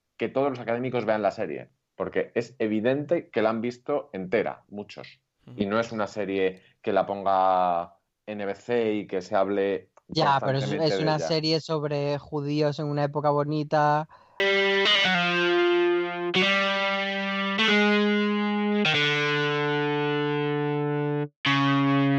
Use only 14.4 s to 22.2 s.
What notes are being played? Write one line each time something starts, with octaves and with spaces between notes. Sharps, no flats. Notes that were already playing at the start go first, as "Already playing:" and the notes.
Already playing: G3
G#3
G3
F#3
F3
F#3
G3
A3
G#3
D#3
D3
C#3